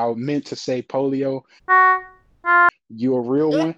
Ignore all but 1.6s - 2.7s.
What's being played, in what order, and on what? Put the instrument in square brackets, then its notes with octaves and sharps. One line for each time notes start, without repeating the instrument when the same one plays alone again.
[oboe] F#4
F4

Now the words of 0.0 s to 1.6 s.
I meant to say polio.